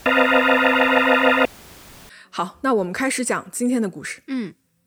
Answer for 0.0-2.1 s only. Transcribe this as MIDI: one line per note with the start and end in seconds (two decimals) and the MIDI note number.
0.06 1.45 60
0.06 1.45 71
0.06 1.45 75
0.06 1.45 77
0.06 1.45 81
0.06 1.45 82